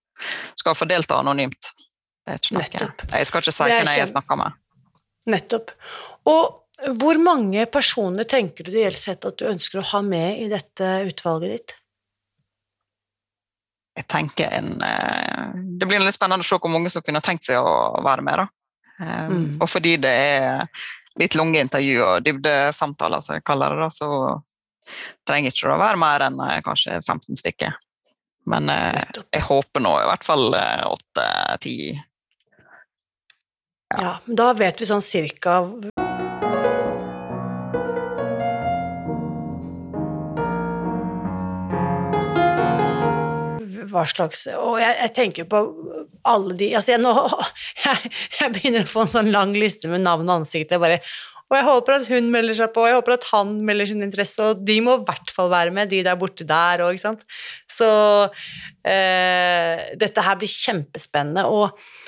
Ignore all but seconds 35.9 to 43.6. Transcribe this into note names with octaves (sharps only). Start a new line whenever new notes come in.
B1 F#4
F#4
A#2 G#3 G#4
C#5
B4
B1
B2 F#3
B1 B4
A#4
B4
B2 A#3 C#5
F5
F1 F5
D#2 D#3 F#3 A#3
F1
D#2 D#3 G#3
A#1 A#4
G#2 F#3 A#3
F#2
C#3 F3
D#2 G#4
F4
C#3 F3 A#3 F#4
G#4
D#2 A#4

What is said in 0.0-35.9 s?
skal få delta anonymt. Det er ikke noe. Nettopp. Jeg skal ikke si hvem jeg snakker med. Nettopp. Og hvor mange personer tenker du ideelt sett at du ønsker å ha med i dette utvalget ditt? Jeg tenker en eh, Det blir litt spennende å se hvor mange som kunne tenkt seg å være med. Eh, Mm. Og fordi det er litt lange intervju og dybdesamtaler, som jeg kaller det, så trenger ikke det å være mer enn eh, kanskje 15 stykker. Men jeg håper nå i hvert fall åtte-ti. Ja, men da vet vi sånn cirka